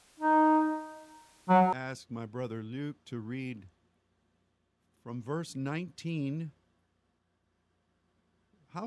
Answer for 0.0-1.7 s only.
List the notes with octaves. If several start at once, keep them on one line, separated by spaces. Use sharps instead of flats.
D#4
F#3